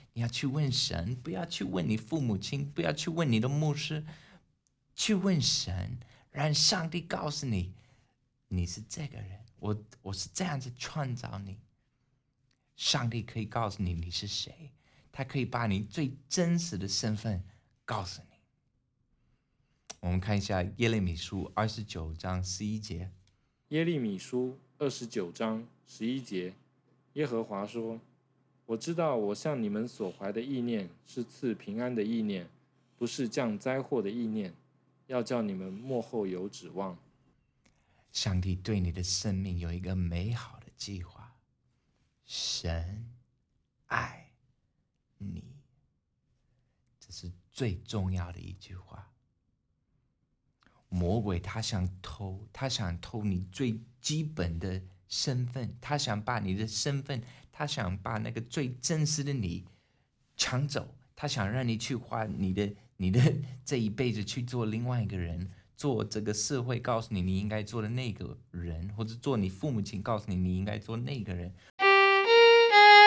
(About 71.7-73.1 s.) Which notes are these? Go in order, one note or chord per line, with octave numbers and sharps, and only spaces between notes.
G4
A#4
G#4